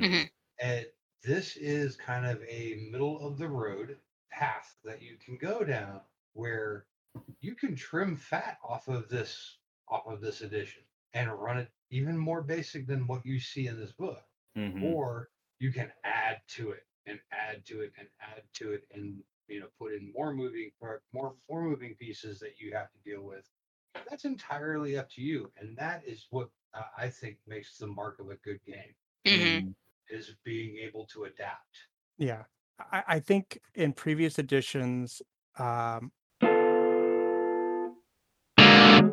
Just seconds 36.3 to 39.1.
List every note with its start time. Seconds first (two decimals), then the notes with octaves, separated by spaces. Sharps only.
36.43 B3 F4 A4
38.59 D3 F#3 G#3 A#3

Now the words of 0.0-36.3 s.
Mhm. and this is kind of a middle of the road path that you can go down where you can trim fat off of this off of this edition and run it even more basic than what you see in this book Mhm. or you can add to it and add to it and add to it and you know put in more moving part more more moving pieces that you have to deal with that's entirely up to you and that is what uh, i think makes the mark of a good game Mhm. is being able to adapt yeah. I, I think in previous editions, um,